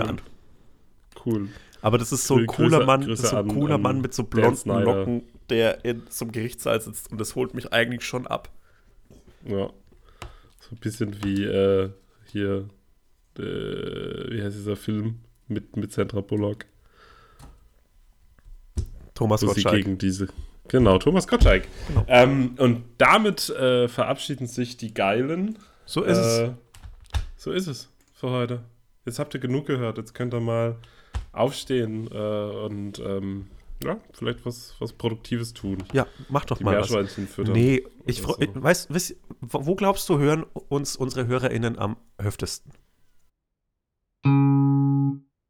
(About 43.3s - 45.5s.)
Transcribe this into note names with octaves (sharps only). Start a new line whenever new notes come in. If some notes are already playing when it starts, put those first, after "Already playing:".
C#3